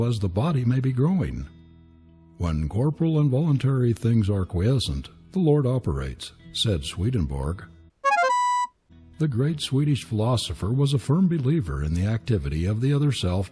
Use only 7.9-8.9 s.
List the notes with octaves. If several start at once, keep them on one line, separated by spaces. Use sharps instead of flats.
C#5
G#5
F5
C5
B5